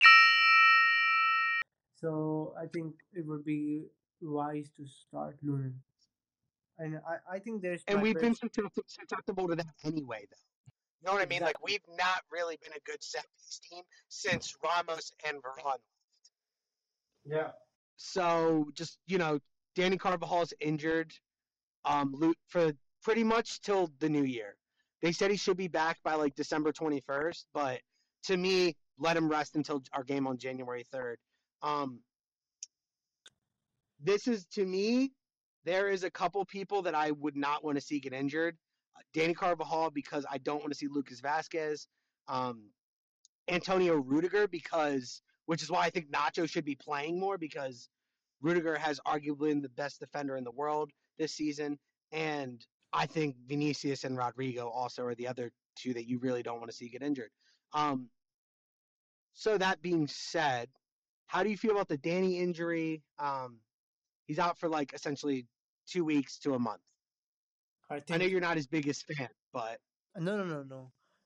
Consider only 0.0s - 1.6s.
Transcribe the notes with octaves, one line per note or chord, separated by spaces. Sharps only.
E6 A#6 D7 E7 F7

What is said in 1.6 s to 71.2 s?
So I think it would be wise to start Lunin. And I, I think there's and we've been susceptible to that anyway, though. You know what I mean? Like we've not really been a good set piece team since Ramos and Varane yeah. So just you know, Dani Carvajal's injured, um, for pretty much till the new year. They said he should be back by like December twenty first, but to me, let him rest until our game on January third. Um, this is to me, there is a couple people that I would not want to see get injured. Dani Carvajal because I don't want to see Lucas Vázquez. Um, Antonio Rudiger because, which is why I think Nacho should be playing more because Rudiger has arguably been the best defender in the world this season, and I think Vinicius and Rodrygo also are the other two that you really don't want to see get injured. Um, so that being said, how do you feel about the Danny injury? Um, he's out for like essentially two weeks to a month. I think I know you're not his biggest fan, but No, no, no, no.